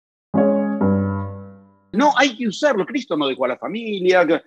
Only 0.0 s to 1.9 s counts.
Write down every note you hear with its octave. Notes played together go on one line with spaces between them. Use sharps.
G#3 C#4 G#4 C#5
G2